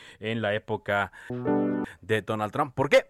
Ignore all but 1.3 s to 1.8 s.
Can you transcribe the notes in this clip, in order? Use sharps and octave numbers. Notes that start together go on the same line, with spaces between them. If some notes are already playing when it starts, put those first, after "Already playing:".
Already playing: B2
G3 B3 D4 A4